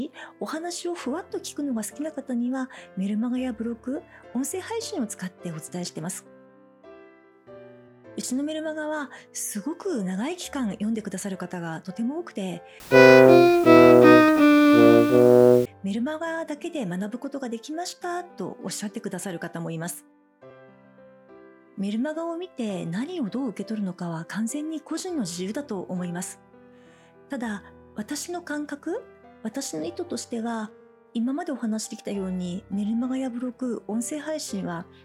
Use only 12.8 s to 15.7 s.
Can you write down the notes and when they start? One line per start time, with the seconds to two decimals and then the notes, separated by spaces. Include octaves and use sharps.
12.93 C3 B4
13.29 F4
13.66 B2 E4
14.03 D#4
14.39 D4
14.75 A#2
15.11 B2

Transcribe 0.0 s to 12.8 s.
お話をふわっと聞くのが好きな方には、メルマガやブログ、音声配信を使ってお伝えしています。うちのメルマガはすごく長い期間読んでくださる方がとても多くて、